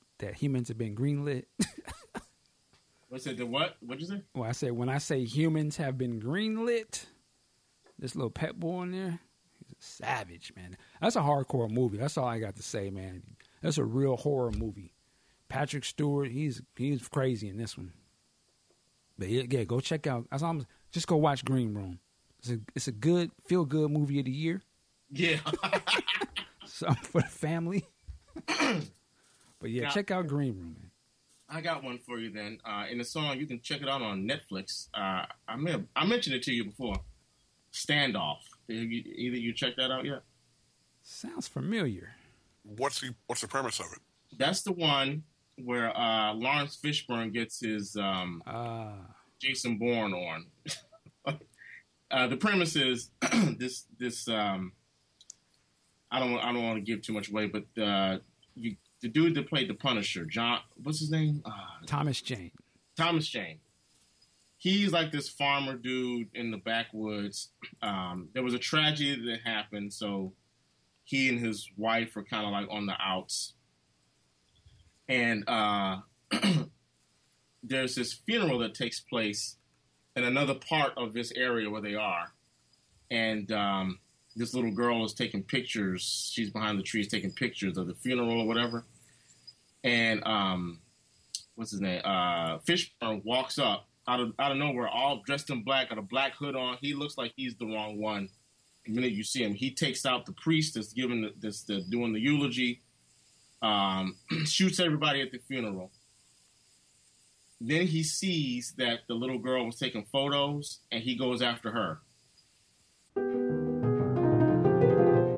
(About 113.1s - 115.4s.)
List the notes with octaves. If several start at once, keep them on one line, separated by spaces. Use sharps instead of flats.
B3 G4
B3
D#2
B3
B2 G#4
C2
C2 F4
D#4
B2
D#4
F2 F4
C3 G4
C3 B4
G#4
F3 F4
G4
B2 C5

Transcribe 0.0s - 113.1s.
that humans have been greenlit, What's it? The what? What'd you say? Well, I say when I say humans have been greenlit, this little pet bull in there, he's a savage, man. That's a hardcore movie. That's all I got to say, man. That's a real horror movie. Patrick Stewart, he's he's crazy in this one. But yeah, yeah go check out. That's all I'm, just go watch Green Room. It's a it's a good feel good movie of the year. Yeah. Something for the family. but yeah, Now- check out Green Room, man. I got one for you then. Uh, in the song, you can check it out on Netflix. Uh, I may have, I mentioned it to you before. Standoff. Either you check that out yet? Sounds familiar. What's the What's the premise of it? That's the one where uh, Laurence Fishburne gets his um, Ah, Jason Bourne on. uh, the premise is this this um, I don't I don't want to give too much away, but uh, you, the dude that played the Punisher, John, what's his name? Uh, Thomas Jane. Thomas Jane. He's like this farmer dude in the backwoods. Um, there was a tragedy that happened, so he and his wife were kind of like on the outs. And uh, there's this funeral that takes place in another part of this area where they are. And um, this little girl is taking pictures. She's behind the trees taking pictures of the funeral or whatever. And um, what's his name? Uh, Fishburne walks up out of out of nowhere, all dressed in black, got a black hood on. He looks like he's the wrong one. The minute you see him, he takes out the priest that's giving the, this the, doing the eulogy, um, shoots everybody at the funeral. Then he sees that the little girl was taking photos, and he goes after her.